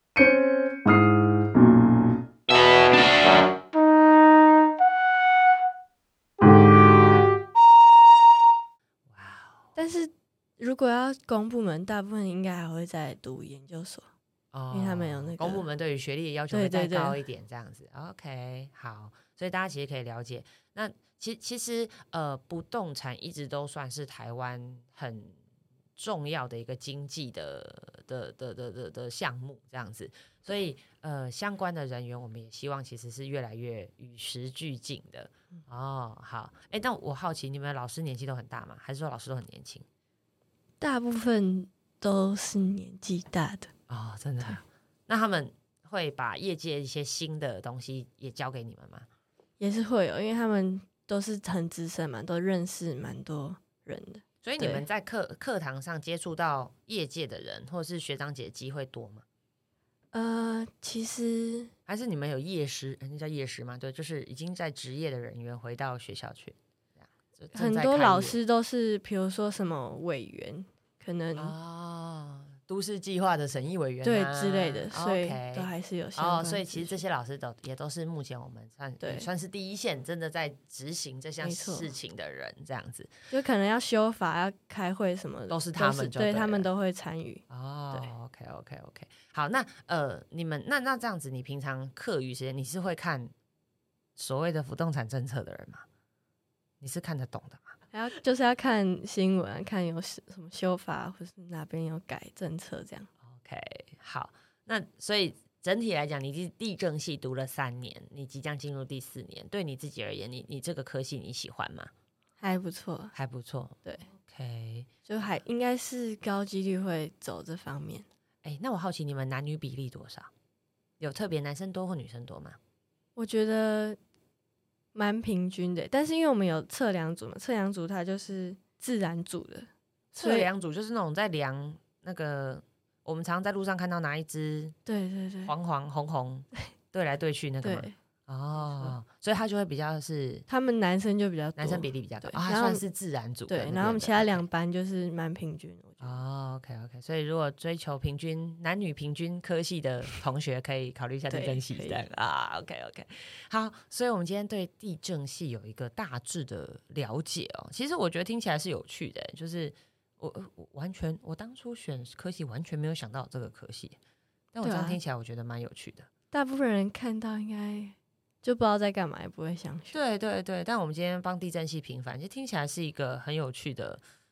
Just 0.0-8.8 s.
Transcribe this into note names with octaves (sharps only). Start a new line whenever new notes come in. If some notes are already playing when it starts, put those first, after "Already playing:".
C4 C#4 G6 C#7 D#7
G#2 E4 D#6 F6 C7
B1 F#2 A#2
B2 B3 E5
D4 F#4
F#2
D#4
F#5
G#2 D3 F#4 G4
A#5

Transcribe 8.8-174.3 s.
哇哦！但是如果要公部门，大部分应该还会再读研究所哦，因为他们有那个公部门对于学历的要求会再高一点，这样子。OK，好。所以大家其实可以了解，那其其实呃，不动产一直都算是台湾很重要的一个经济的的的的的的项目，这样子。所以呃，相关的人员我们也希望其实是越来越与时俱进的。哦，好，哎，那我好奇你们老师年纪都很大吗？还是说老师都很年轻？大部分都是年纪大的哦，真的。那他们会把业界一些新的东西也交给你们吗？也是会有，因为他们都是很资深嘛，都认识蛮多人的。所以你们在课课堂上接触到业界的人，或者是学长姐机会多吗？呃，其实还是你们有夜师，那叫夜师吗？对，就是已经在职业的人员回到学校去，很多老师都是，比如说什么委员，可能哦，都市计划的审议委员、啊、对之类的，所以 OK 都还是有相哦，所以其实这些老师都也都是目前我们算对也算是第一线真的在执行这项事情的人，这样子就可能要修法、要开会什么的，都是他们对他们都会参与。哦对，OK OK OK，好，那呃，你们那那这样子，你平常课余时间你是会看 所谓的不动产政策的人吗？你是看得懂的吗？还要就是要看新闻，看有什什么修法，或是哪边有改政策这样。OK，好，那所以整体来讲，你地地政系读了三年，你即将进入第四年，对你自己而言，你你这个科系你喜欢吗？还不错，还不错。对，OK，就还应该是高几率会走这方面。哎，那我好奇你们男女比例多少？有特别男生多或女生多吗？我觉得蛮平均的，但是因为我们有测量组嘛，测量组它就是自然组的，测量组就是那种在量那个，我们常常在路上看到拿一只对对对黄黄红红对来对去那个哦，所以他就会比较是他们男生就比较男生比例比较高，对啊，他算是自然组对，然后我们其他两班就是蛮平均。哦，OK OK，所以如果追求平均男女平均科系的同学，可以考虑一下地震系可以这样啊。OK OK，好，所以我们今天对地震系有一个大致的了解哦。其实我觉得听起来是有趣的，就是我我完全我当初选科系完全没有想到这个科系，但我这样听起来我觉得蛮有趣的。大部分人看到应该就不知道在干嘛，也不会想选。对对对，但我们今天帮地震系平反，其实听起来是一个很有趣的